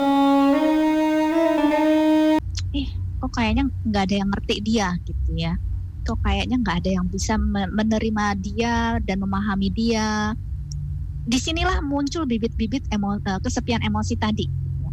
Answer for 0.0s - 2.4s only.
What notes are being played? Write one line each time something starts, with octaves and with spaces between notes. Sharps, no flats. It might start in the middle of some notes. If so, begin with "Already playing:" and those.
Already playing: C#4
D#4
E4
D#4
D4
D#4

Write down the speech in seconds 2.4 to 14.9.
ih, kok kayaknya nggak ada yang ngerti dia gitu ya. Kok kayaknya nggak ada yang bisa menerima dia dan memahami dia di sinilah muncul bibit-bibit emo, uh, kesepian emosi tadi.